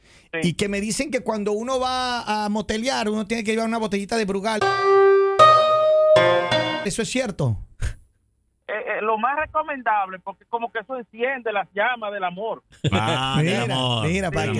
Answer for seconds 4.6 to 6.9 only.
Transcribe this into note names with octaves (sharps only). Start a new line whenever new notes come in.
G4
D#5
F3
D#4